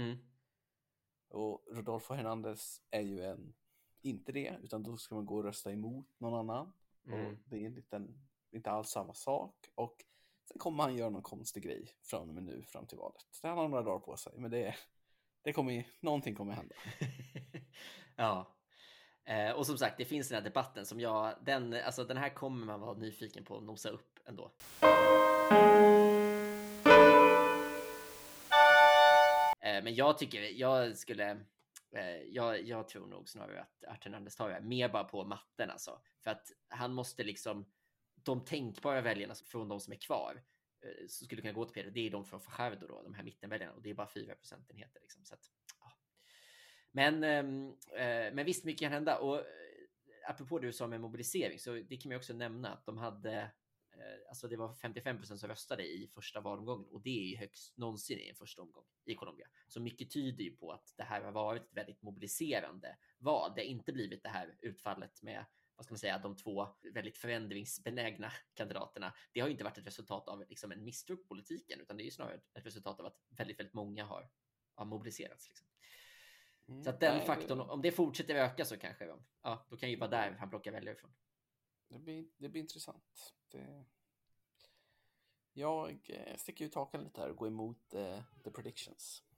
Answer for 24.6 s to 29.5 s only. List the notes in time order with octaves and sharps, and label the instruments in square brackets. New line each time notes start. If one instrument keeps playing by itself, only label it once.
[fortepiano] D#4 C5
G#3
D4 A4 B4
[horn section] D5 F#5 [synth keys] A5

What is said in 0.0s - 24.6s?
Mm. Och Rodolfo Hernandez är ju en, inte det, utan då ska man gå och rösta emot någon annan. Mm. Och det är en liten, inte alls samma sak. Och sen kommer han göra någon konstig grej från och med nu fram till valet. Så han har några dagar på sig, men det, det kommer någonting kommer hända. ja. Eh, och som sagt, det finns den här debatten som jag, den, alltså den här kommer man vara nyfiken på att nosa upp ändå.